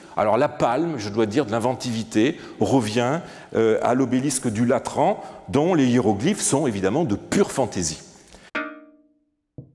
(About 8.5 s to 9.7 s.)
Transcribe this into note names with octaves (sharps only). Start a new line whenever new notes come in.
A#3 D4 D#4